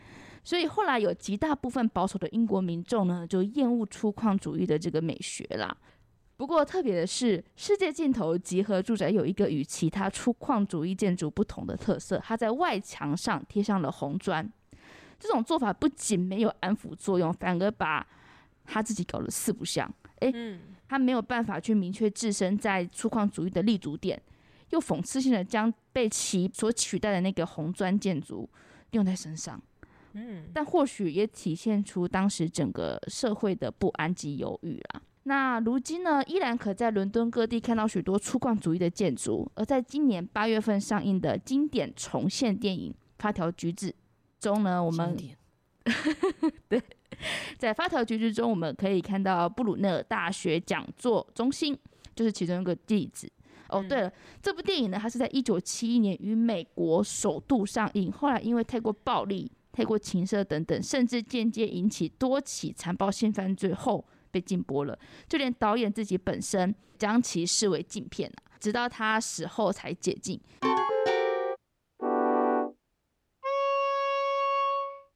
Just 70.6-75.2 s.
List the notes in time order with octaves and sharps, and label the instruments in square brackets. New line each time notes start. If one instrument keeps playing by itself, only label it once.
[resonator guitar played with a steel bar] C4 A4 [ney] F#4 [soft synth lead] C#6
[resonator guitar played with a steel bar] G#4
[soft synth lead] A4 [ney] C5
[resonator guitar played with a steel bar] F#4 G4 A#4
[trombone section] B3 D4 E4 F#4 G4 A4
[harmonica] C#5 C#6